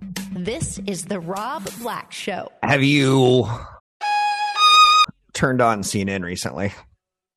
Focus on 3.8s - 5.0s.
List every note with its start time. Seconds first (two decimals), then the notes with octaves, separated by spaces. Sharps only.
4.02 G#5
4.57 D#6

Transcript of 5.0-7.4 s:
turned on CNN recently?